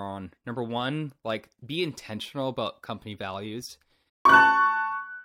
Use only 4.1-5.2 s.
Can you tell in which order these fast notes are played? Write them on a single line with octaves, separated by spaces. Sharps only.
C#6 F#6 A5